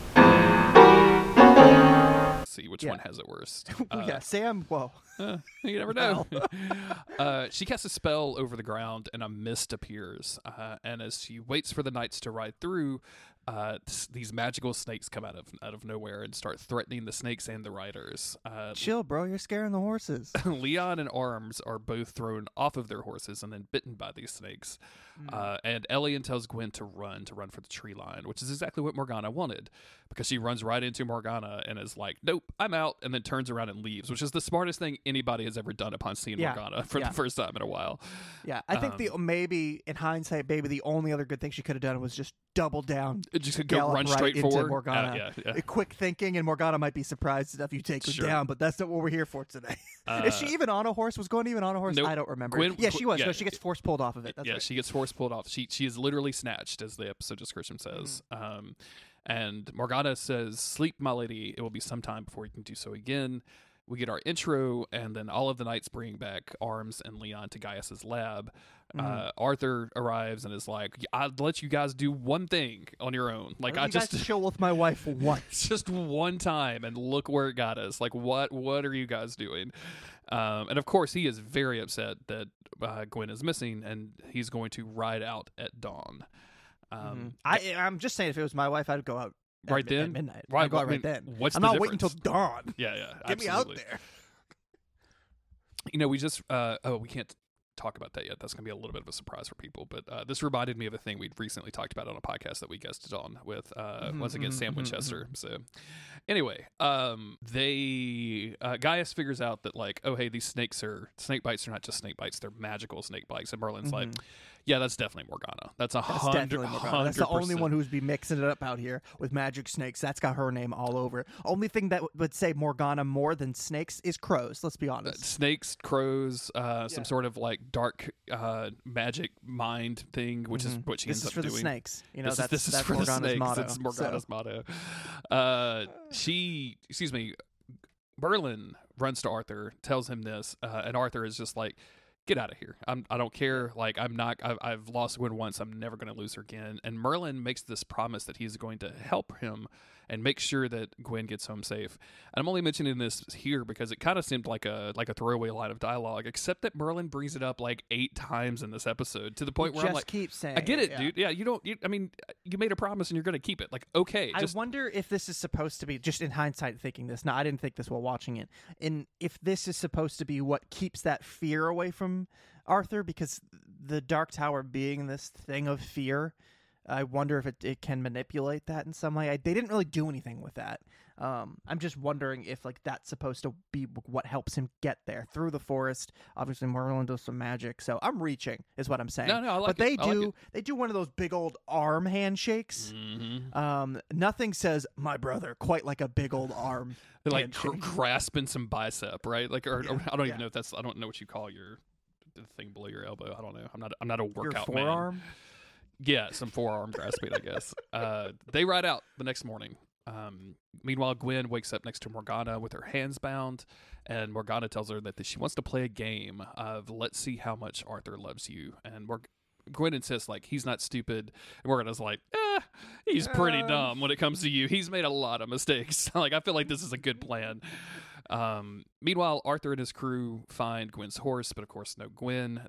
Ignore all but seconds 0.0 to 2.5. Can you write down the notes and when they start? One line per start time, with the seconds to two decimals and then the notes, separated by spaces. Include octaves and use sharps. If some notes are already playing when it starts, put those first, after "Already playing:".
0.16 A#1 E2 G#2
0.75 E3 G3 F#4 G4 A#4
1.36 A#3 B3 C#4 F#4
1.56 D3 D#3 C4 C#4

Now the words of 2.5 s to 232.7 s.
see which Yeah. one has it worst. Oh, Uh, yeah, Sam. Whoa. Uh, you never know. uh, she casts a spell over the ground, and a mist appears. Uh, and as she waits for the knights to ride through, uh, these magical snakes come out of out of nowhere and start threatening the snakes and the riders. Uh, Chill, bro. You're scaring the horses. Leon and Arms are both thrown off of their horses and then bitten by these snakes. Uh, and Elyan tells Gwen to run, to run for the tree line, which is exactly what Morgana wanted because she runs right into Morgana and is like, nope, I'm out, and then turns around and leaves, which is the smartest thing anybody has ever done upon seeing Yeah. Morgana for Yeah. the first time in a while. Yeah, I think Um, the maybe in hindsight, maybe the only other good thing she could have done was just double down, Just go run right straight into forward. Morgana. Uh, yeah, yeah. Uh, Quick thinking, and Morgana might be surprised enough you take her Sure. down, but that's not what we're here for today. Uh, Is she even on a horse? Was going even on a horse? Nope. I don't remember. Gwen- yeah, she was. yeah. no, she gets force pulled off of it. That's yeah, right. she gets force pulled off. She she is literally snatched, as the episode description says. Mm. Um, and Morgana says, "Sleep, my lady. It will be some time before you can do so again." We get our intro, and then all of the knights bring back Arms and Leon to Gaius's lab. Mm. Uh, Arthur arrives and is like, "I'd let you guys do one thing on your own. Like Let I just." chill with my wife once. just one time and look where it got us like what what are you guys doing um, and of course he is very upset that uh, gwen is missing and he's going to ride out at dawn um, I, I'm just saying, if it was my wife, I'd go out Right at then? midnight. Right, go I out right then. what's I'm the not waiting until dawn. yeah yeah Get me out absolutely. there. you know we just uh, oh we can't talk about that yet. That's going to be a little bit of a surprise for people. But uh, this reminded me of a thing we'd recently talked about on a podcast that we guested on with uh, Mhm, once again mhm, Sam mhm, Winchester. So anyway, um, they uh, Gaius figures out that like, oh hey, these snakes are snake bites are not just snake bites; they're magical snake bites. And Merlin's like, yeah, that's definitely Morgana. That's a Mm-hmm. Hundred. That's the only 100%. one who's be mixing it up out here with magic snakes. That's got her name all over. it. Only thing that would say Morgana more than snakes is crows. Let's be honest. snakes, crows, uh, some sort of like dark uh, magic mind thing, which is what she Mm-hmm. this ends is up for doing. the snakes. You know, this that's, is, this is for Morgana's the snakes. motto. It's Morgana's So- motto. Uh, she, excuse me, Merlin runs to Arthur, tells him this, uh, and Arthur is just like, "Get out of here! I'm, I don't care. Like, I'm not. I've, I've lost Gwen once. I'm never going to lose her again." And Merlin makes this promise that he's going to help him and make sure that Gwen gets home safe. And I'm only mentioning this here because it kind of seemed like a like a throwaway line of dialogue, except that Merlin brings it up like eight times in this episode to the point where Just I'm like, keep saying. I get it, yeah. dude. Yeah, you don't. You, I mean, you made a promise and you're going to keep it. Like, okay, I wonder if this is supposed to be just in hindsight thinking this. Now I didn't think this while watching it. And if this is supposed to be what keeps that fear away from Arthur, because the Dark Tower being this thing of fear, I wonder if it, it can manipulate that in some way. I, they didn't really do anything with that. Um, I'm just wondering if like that's supposed to be what helps him get there through the forest. Obviously, Merlin does some magic, so I'm reaching, is what I'm saying. No, no, I like but they it. I like do it. they do one of those big old arm handshakes. Mhm. Um, nothing says my brother quite like a big old arm. They're like handshake. grasping some bicep, right? Like, or, or I don't even know if that's. I don't know what you call your the thing below your elbow. I don't know. I'm not. I'm not a Your workout man. forearm. Yeah, some forearm grasping, I guess. Uh, they ride out the next morning. Um, meanwhile, Gwen wakes up next to Morgana with her hands bound, and Morgana tells her that she wants to play a game of "Let's see how much Arthur loves you." And Morg- Gwen insists like he's not stupid, and Morgana's like, eh, he's pretty Um. dumb when it comes to you. He's made a lot of mistakes. like I feel like this is a good plan. Um, meanwhile, Arthur and his crew find Gwen's horse, but of course, no Gwen.